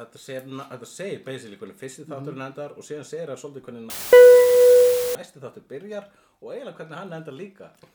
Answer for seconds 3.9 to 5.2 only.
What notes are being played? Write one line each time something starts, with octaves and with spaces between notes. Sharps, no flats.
B4